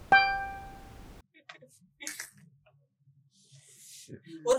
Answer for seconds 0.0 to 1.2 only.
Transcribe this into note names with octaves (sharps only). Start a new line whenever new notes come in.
G5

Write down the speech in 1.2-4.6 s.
और